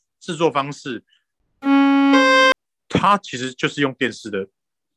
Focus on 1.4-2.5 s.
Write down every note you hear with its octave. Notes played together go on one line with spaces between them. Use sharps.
C#4
C5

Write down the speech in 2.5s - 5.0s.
它其实就是用电视的